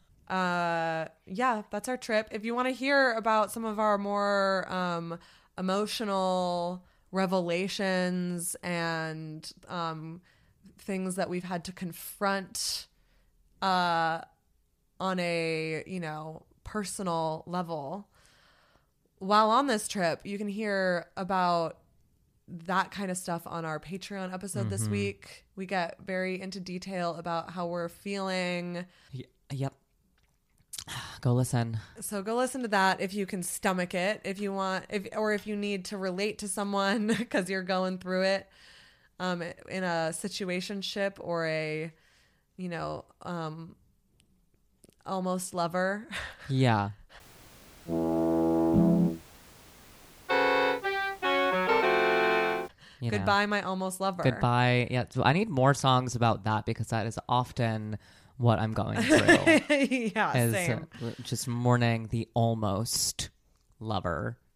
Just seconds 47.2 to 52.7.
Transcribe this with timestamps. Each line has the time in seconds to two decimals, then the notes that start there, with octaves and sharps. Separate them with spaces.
47.88 E2 E3
48.74 F3 G#3 C4
50.29 C#3 F#4 A4 B4 C5
50.83 G4
51.22 C#4 F#4
51.50 F#3
51.67 C3 G3 A4 A#4
51.82 F3 A3 C4 F#4